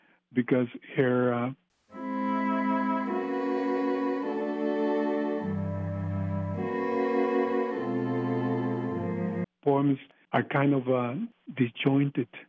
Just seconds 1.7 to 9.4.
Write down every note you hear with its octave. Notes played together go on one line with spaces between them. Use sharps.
G#3 C4 E4
A#3 C#4 F#4 B4
A3 D4 F#4 A4
G2 E3 G3
A#3 C#4 F#4 B4
B2 G#3 C4 F4 A4
G#2 F3 A#3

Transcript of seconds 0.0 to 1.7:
because her uh,